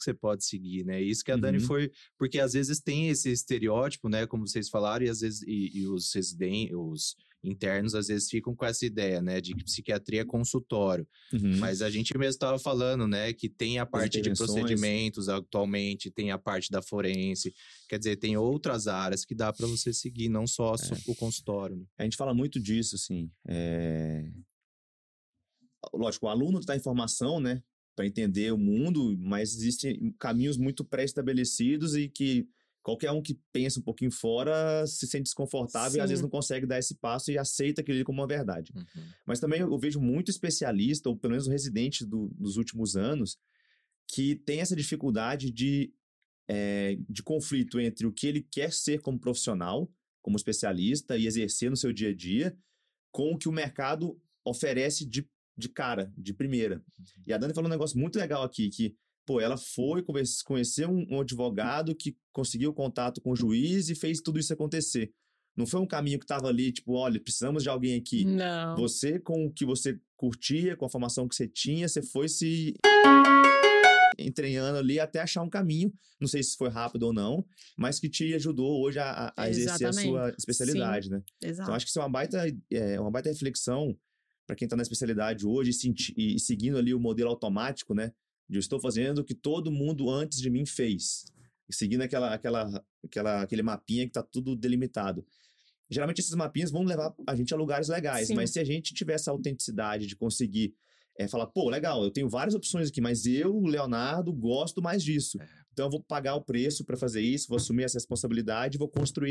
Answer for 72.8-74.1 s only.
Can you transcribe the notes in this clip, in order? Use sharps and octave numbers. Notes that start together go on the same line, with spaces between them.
G#4
C#4
C#4
C#5
G#4
F#5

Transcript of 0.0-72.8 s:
que você pode seguir, né? Isso que a Dani Uhum. foi, porque às vezes tem esse estereótipo, né? Como vocês falaram, e às vezes e, e os residentes, os internos às vezes ficam com essa ideia, né? De que psiquiatria é consultório. Uhum. Mas a gente mesmo estava falando, né? Que tem a parte de procedimentos atualmente, tem a parte da forense. Quer dizer, tem outras áreas que dá para você seguir, não só É. o consultório. Né? A gente fala muito disso, assim. é... Lógico, o aluno está em formação, né? Para entender o mundo, mas existem caminhos muito pré-estabelecidos e que qualquer um que pensa um pouquinho fora se sente desconfortável e às Sim. vezes não consegue dar esse passo e aceita aquilo como uma verdade. Uhum. Mas também eu vejo muito especialista, ou pelo menos residente do- dos últimos anos, que tem essa dificuldade de, é, de conflito entre o que ele quer ser como profissional, como especialista e exercer no seu dia a dia, com o que o mercado oferece de, de cara, de primeira. E a Dani falou um negócio muito legal aqui, que pô, ela foi conhecer um, advogado que conseguiu contato com o juiz e fez tudo isso acontecer. Não foi um caminho que estava ali, tipo, olha, precisamos de alguém aqui. Não. Você, com o que você curtia, com a formação que você tinha, você foi se